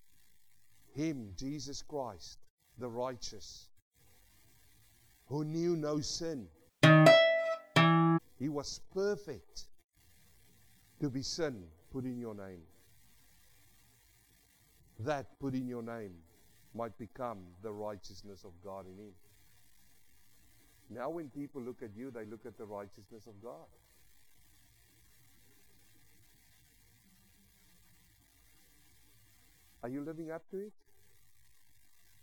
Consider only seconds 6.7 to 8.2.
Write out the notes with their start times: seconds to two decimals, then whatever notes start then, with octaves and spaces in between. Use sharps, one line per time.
6.83 D#3
7.06 E5
7.76 E3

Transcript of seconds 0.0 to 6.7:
him, Jesus Christ, the righteous, who knew no sin.